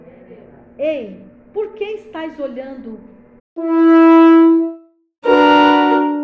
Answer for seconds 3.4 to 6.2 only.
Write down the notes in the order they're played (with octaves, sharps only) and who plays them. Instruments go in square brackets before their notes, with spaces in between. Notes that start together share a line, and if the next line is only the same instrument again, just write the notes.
[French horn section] E4
[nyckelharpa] D4 A#4 [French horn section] F#4 B4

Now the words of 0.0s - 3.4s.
Ei, por que estáis olhando